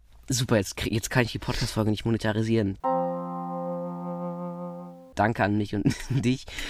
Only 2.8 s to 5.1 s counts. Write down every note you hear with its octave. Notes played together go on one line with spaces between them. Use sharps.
F3 C4 A#5